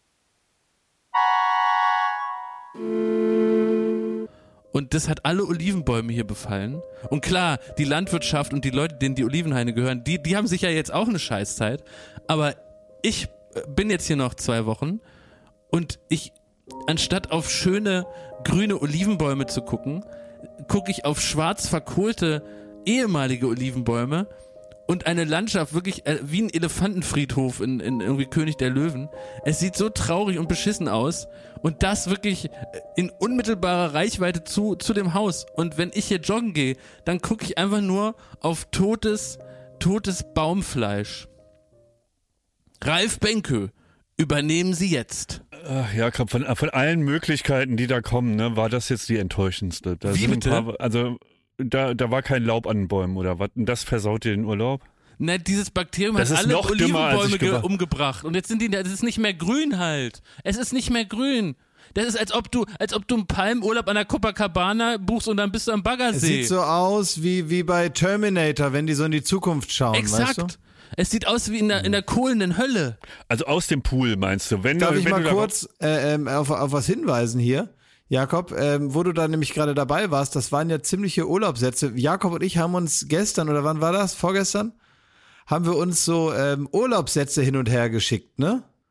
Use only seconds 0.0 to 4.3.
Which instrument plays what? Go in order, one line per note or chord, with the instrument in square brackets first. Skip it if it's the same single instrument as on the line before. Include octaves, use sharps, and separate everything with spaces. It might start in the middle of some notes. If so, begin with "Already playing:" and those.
[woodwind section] F#5 G#5 A#5 B5 C#6
[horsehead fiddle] A3 F4